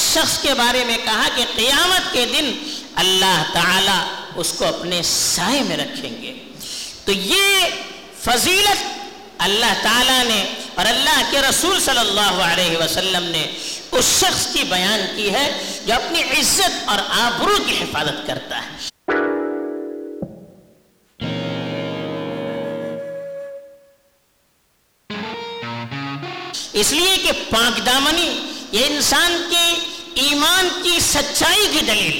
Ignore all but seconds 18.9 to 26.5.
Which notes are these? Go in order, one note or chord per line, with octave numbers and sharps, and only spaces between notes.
D4 E4 F#4 G#4 A#4 B4
C#2 A#2 E3 A#3 C4 D#4 C#5
F#2 G#3
A#3 A4
A#4
A#2
C#3
F4 F#4